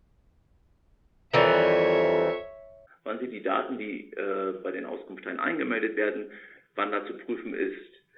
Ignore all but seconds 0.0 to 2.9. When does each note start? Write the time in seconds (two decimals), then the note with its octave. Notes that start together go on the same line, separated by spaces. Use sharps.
1.33 F2 D#3 E3 G3 C#5 E5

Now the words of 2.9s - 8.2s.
wann sie die Daten, die äh, bei den Auskunfteien eingemeldet werden, wann da zu prüfen ist,